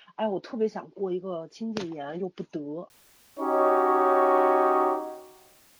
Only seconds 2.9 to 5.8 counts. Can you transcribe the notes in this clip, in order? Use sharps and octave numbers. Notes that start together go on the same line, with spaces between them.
C#4 D#4 F#4 G4 C#5 D#5